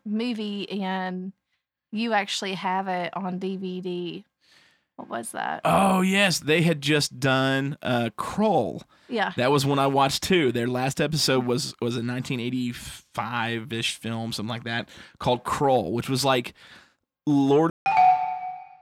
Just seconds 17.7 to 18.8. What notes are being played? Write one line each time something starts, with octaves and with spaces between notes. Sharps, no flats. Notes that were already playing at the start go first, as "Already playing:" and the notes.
G5
A5
F#5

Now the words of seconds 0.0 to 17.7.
movie and you actually have it on DVD. What was that? Oh yes, they had just done uh, Krull. yeah. That was when I watched too. Their last episode was was a 1985 ish film, something like that, called Krull, which was like Lord